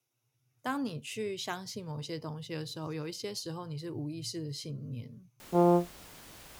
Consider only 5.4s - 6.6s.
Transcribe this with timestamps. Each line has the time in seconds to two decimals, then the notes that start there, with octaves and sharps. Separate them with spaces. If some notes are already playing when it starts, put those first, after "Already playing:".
5.53 F3